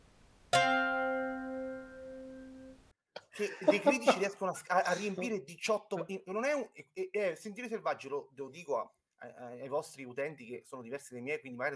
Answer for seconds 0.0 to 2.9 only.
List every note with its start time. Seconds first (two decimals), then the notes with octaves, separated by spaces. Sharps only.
0.53 C4 F5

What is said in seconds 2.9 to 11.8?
Che dei critici riescono a, a riempire 18 non è un è, è, sentire selvaggi lo, lo dico a, a, ai vostri utenti che sono diversi dai miei quindi magari